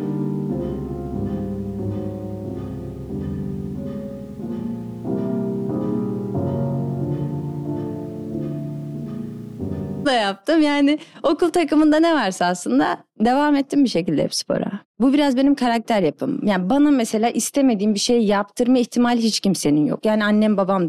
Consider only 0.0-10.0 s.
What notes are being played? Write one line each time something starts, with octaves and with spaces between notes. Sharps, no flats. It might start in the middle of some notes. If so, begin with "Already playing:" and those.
Already playing: D3 G3 A#3 D#4
C#2 B2 G#3 C4 F4
G#2 D#3 G3
G#2 D#3 F#3
C#2 C3 F3 G#3
F2 D3 G3 B3
B2 G#3 C#4
A#2 F3 G#3
C3 E3 G3 A#3
A#2 G3 C4 D#4 G#4
F#2 C#3 F3 A#3
D#2 D3 F3
A2 F3 A3 D4
D3 F3 A3 C4 E4
A#2 F3 G#3
F#2 D3 G3 B3